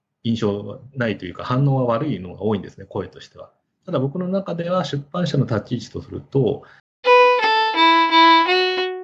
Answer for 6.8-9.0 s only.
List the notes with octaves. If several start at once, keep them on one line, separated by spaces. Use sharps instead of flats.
B4
A4
E4
E4
F#4